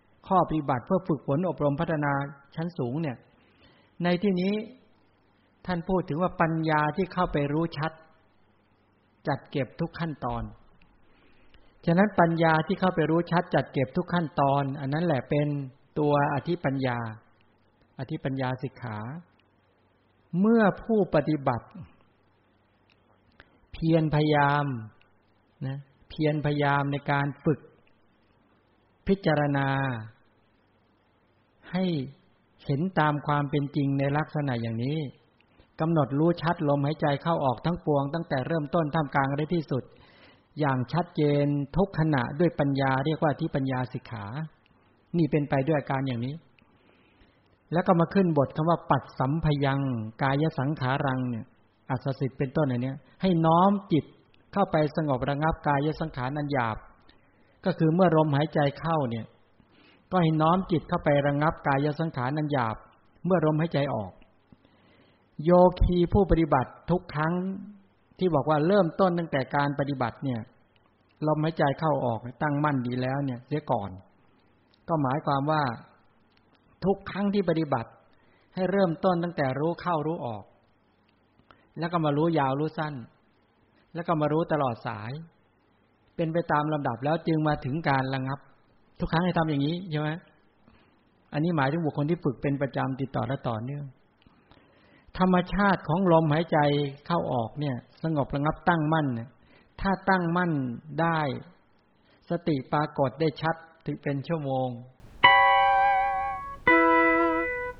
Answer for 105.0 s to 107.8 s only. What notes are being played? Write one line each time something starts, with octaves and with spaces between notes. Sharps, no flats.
C#5 G5 B5
E4 B4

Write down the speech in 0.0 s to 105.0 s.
ข้อปฏิบัติเพื่อฝึกฝนอบรมพัฒนาชั้นสูงเนี่ยในที่นี้ท่านพูดถึงว่าปัญญาที่เข้าไปรู้ชัดจัดเก็บทุกขั้นตอนฉะนั้นปัญญาที่เข้าไปรู้ชัด จัดเก็บทุกขั้นตอน อันนั้นแหละเป็นตัวอธิปัญญาอธิปัญญาสิกขาเมื่อผู้ปฏิบัติเพียรพยายามนะเพียรพยายามในการฝึกพิจารณาให้เห็นตามความเป็นจริงในลักษณะอย่างนี้กำหนดรู้ชัดลมหายใจเข้าออกทั้งปวง ตั้งแต่เริ่มต้นท่ามกลางได้ที่สุดอย่างชัดเจนทุกขณะด้วยปัญญาเรียกว่าที่ปัญญาสิกขานี่เป็นไปด้วยอาการอย่างนี้แล้วก็มาขึ้นบทคำว่าปัดสัมพยังกายสังขารังเนี่ยอัศสิทธิ์เป็นต้นอันนี้ให้น้อมจิตเข้าไปสงบระงับกายสังขารนันหยาบก็คือเมื่อลมหายใจเข้าเนี่ยก็ให้น้อมจิตเข้าไประงับกายสังขารนันหยาบเมื่อลมหายใจออกโยคีผู้ปฏิบัติทุกครั้งที่บอกว่าเริ่มต้นตั้งแต่การปฏิบัติเนี่ยลมหายใจเข้าออกตั้งมั่นดีแล้วเนี่ยเสียก่อนก็หมายความว่าทุกครั้งที่ปฏิบัติให้เริ่มต้นตั้งแต่รู้เข้ารู้ออกแล้วก็มารู้ยาวรู้สั้นแล้วก็มารู้ตลอดสายเป็นไปตามลำดับแล้วจึงมาถึงการระงับทุกครั้งให้ทำอย่างนี้ใช่ไหมอันนี้หมายถึงบุคคลที่ฝึกเป็นประจำติดต่อและต่อเนื่องธรรมชาติของลมหายใจเข้าออกเนี่ย สงบระงับตั้งมั่นถ้าตั้งมั่นได้สติปรากฏได้ชัดถึงเป็นชั่วโมง